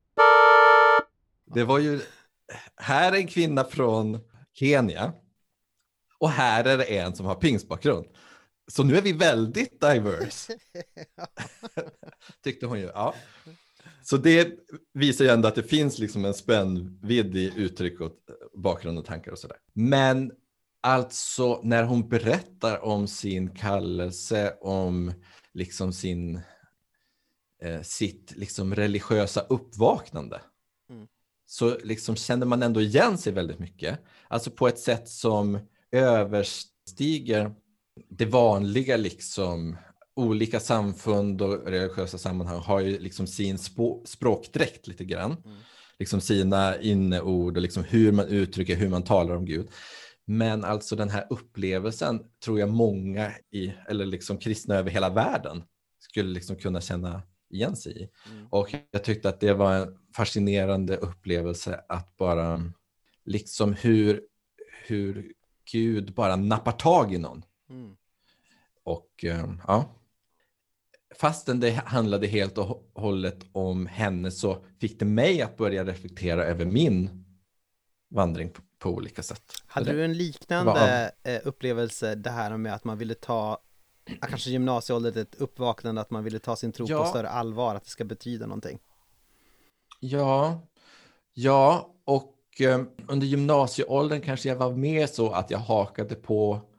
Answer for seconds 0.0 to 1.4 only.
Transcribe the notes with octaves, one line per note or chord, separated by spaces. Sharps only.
A4 A#4 D5